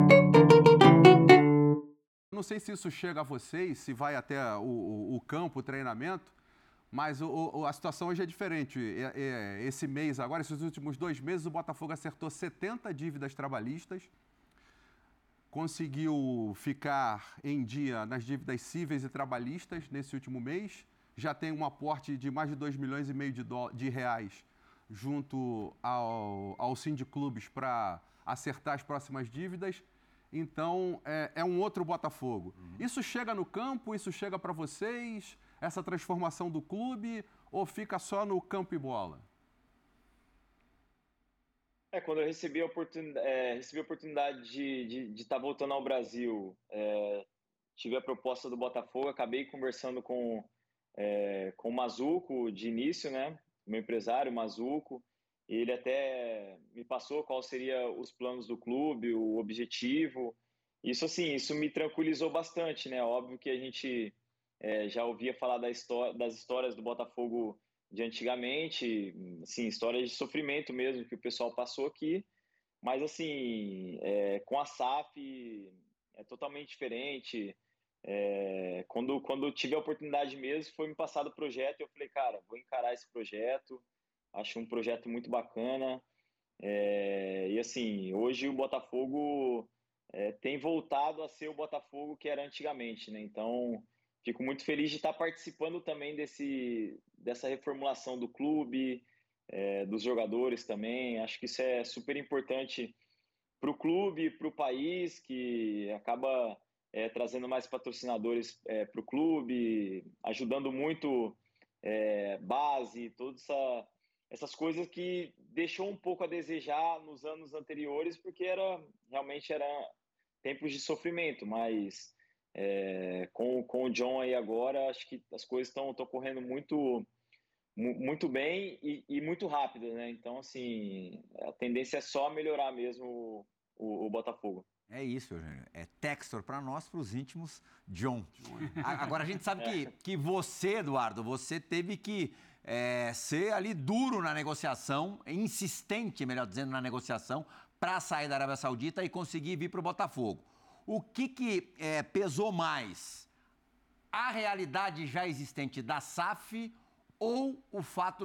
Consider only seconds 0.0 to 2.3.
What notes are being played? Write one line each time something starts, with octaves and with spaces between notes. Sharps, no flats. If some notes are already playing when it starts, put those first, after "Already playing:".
Already playing: F#2 D3
C#5
E2 D3 A#4
A#4
A#4
D2 C#3 E3 G4
F#4
D3 F#4